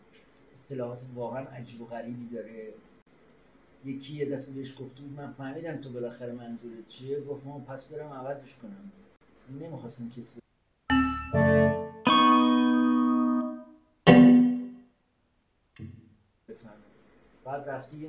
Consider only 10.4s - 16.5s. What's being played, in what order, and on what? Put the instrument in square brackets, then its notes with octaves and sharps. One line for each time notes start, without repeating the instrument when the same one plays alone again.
[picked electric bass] D1 [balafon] C4 [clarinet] E6
[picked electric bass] F#2 C#3 F3 [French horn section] A3 [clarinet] D5
[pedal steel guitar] B3 D#4 C#6
[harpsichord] F3 G3 B3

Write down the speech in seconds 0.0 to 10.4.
اصطلاحات واقعا عجیب و غریبی داره. یکی یه دفعه بهش گفته بود من فهمیدم تو بالاخره منظورت چیه؟ گفت من پس برم عوضش کنم. نمی‌خواستم کسی